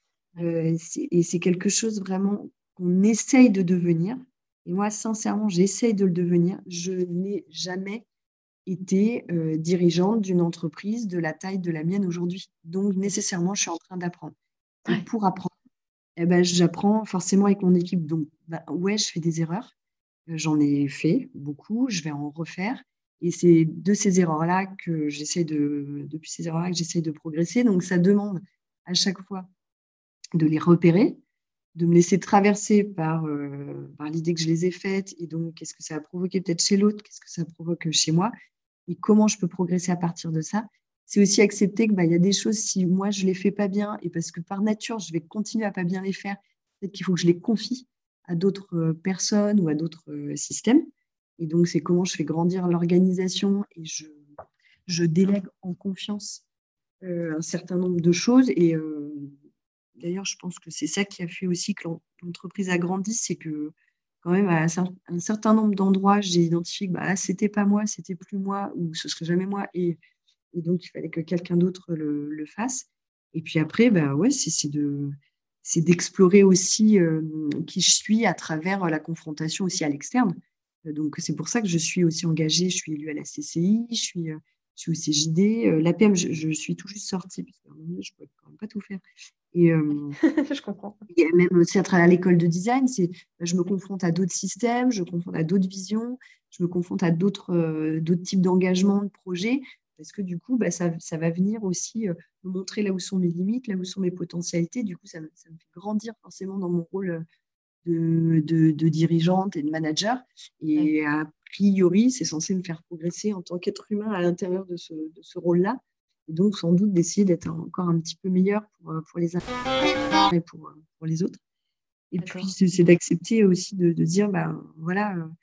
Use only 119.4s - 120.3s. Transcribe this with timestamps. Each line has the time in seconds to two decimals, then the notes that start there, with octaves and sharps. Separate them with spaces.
119.48 B3
119.65 C3 C4
119.81 D4 F4 F#4
119.95 A2
120.11 G3 D#4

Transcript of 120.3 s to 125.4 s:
et pour, pour les autres. Et puis, c'est d'accepter aussi de, dire, bah, voilà,